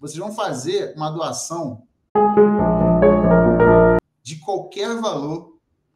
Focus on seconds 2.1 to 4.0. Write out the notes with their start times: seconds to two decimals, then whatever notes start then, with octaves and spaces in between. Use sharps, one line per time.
2.15 G#3 G#4
2.37 G#3
2.59 A#1
2.81 A#1
3.02 G#3 C#5
3.24 A#1
3.31 A#4
3.45 A#2
3.60 A#4
3.67 A#1